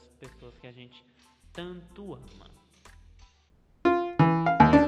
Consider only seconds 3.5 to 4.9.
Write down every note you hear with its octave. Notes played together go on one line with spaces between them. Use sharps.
F4
E3
F5
D#2
D4